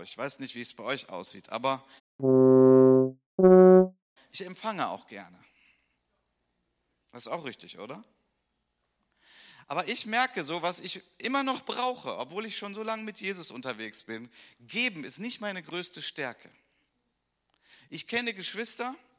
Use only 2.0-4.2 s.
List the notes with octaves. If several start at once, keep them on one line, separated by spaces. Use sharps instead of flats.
C3
F#3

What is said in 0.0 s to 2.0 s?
Ich weiß nicht, wie es bei euch aussieht, aber